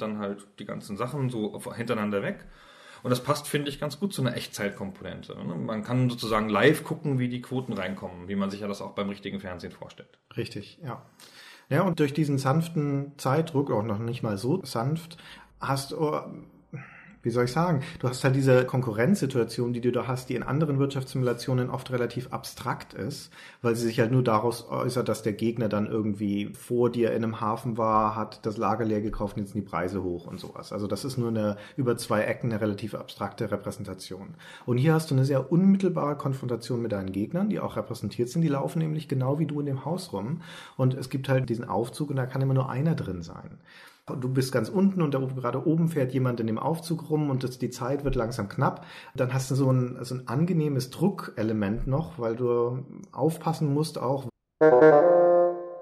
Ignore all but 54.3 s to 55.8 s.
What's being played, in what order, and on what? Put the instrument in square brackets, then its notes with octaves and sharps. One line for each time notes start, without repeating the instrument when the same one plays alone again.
[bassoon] D#3
B2
D#3
D3
F3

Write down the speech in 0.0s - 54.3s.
dann halt die ganzen Sachen so hintereinander weg. Und das passt, finde ich, ganz gut zu einer Echtzeitkomponente. ne? Man kann sozusagen live gucken, wie die Quoten reinkommen, wie man sich ja das auch beim richtigen Fernsehen vorstellt. Richtig, ja. Ja, und durch diesen sanften Zeitdruck, auch noch nicht mal so sanft, hast du, wie soll ich sagen, du hast halt diese Konkurrenzsituation, die du da hast, die in anderen Wirtschaftssimulationen oft relativ abstrakt ist, weil sie sich halt nur daraus äußert, dass der Gegner dann irgendwie vor dir in einem Hafen war, hat das Lager leer gekauft und jetzt sind die Preise hoch und sowas. Also das ist nur eine über zwei Ecken eine relativ abstrakte Repräsentation. Und hier hast du eine sehr unmittelbare Konfrontation mit deinen Gegnern, die auch repräsentiert sind. Die laufen nämlich genau wie du in dem Haus rum. Und es gibt halt diesen Aufzug und da kann immer nur einer drin sein. Du bist ganz unten und da gerade oben fährt jemand in dem Aufzug rum und das, die Zeit wird langsam knapp, dann hast du so ein, so ein angenehmes Druckelement noch, weil du aufpassen musst auch,